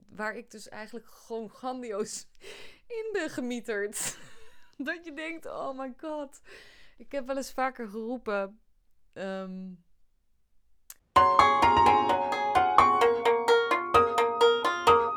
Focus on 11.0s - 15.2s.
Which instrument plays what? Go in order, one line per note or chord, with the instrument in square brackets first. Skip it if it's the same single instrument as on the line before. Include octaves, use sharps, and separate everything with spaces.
[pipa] F#3 [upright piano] C6
[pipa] G#4 [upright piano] C#6
[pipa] F4 [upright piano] A#5
[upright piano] A#5
[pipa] C4 [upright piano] G#5
[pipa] F#3
G#4
[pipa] F4 [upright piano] F#5
[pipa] C4 [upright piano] C#6
[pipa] A#3
A#3
A#4
F4
[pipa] A#3 [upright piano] D#6
[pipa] A#3
A#4
F4
[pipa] A#3 [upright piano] D#6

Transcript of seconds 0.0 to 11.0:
Waar ik dus eigenlijk gewoon grandioos in ben gemieterd. dat je denkt, oh my god. Ik heb wel eens vaker geroepen. Um,